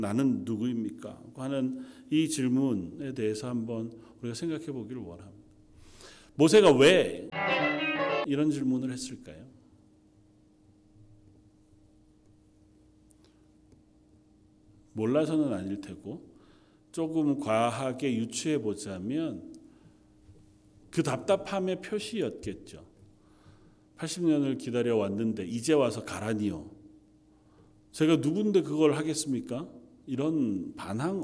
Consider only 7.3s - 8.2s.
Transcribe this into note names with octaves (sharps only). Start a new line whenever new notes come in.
F#2 G3
F#3 C4 E4
D3 E5
D#4
A#2 C#5
F4 A4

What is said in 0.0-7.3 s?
나는 누구입니까? 하는 이 질문에 대해서 한번 우리가 생각해 보기를 원합니다. 모세가 왜